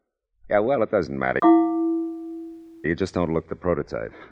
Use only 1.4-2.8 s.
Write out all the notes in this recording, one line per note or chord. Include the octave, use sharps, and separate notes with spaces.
E4 F5 D6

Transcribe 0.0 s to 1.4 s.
Yeah, well, it doesn't matter.